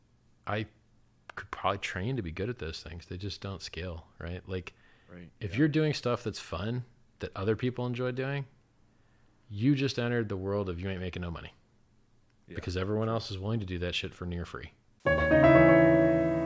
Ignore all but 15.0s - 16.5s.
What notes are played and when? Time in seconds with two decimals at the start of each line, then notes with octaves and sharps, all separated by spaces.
15.05 D#2 C#5
15.18 C#5
15.31 C#3 D#4 D#5
15.43 E4 E5
15.55 E3 C#5
15.69 C#5